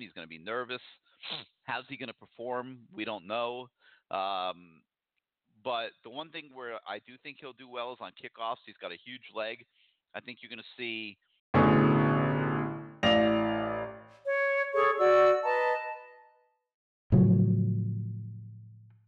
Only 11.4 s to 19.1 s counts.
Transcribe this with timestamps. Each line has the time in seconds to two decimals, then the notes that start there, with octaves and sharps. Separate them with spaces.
11.54 A1 B2 D3 C#4 G#4 C#6
13.03 A1 D5 F5 A#6 F7
14.26 C#5
14.73 G#4 A4 C#5 C#6
14.98 F#4 D5 E6
15.44 B4 D#5 A5 A#5
17.12 A2 C#3 F3 F#3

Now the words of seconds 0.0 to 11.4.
He's going to be nervous. How's he going to perform? We don't know. Um, but the one thing where I do think he'll do well is on kickoffs. He's got a huge leg. I think you're going to see